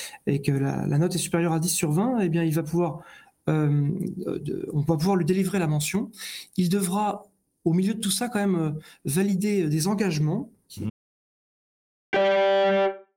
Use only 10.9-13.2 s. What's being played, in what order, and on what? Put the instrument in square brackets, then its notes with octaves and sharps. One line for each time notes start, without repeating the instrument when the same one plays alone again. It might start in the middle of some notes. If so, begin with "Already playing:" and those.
[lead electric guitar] G4 D5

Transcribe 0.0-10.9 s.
et que la, la note est supérieure à 10 sur 20, eh bien il va pouvoir, euh, de- on va pouvoir lui délivrer la mention. Il devra, au milieu de tout ça, quand même euh, valider des engagements qui, Mhm.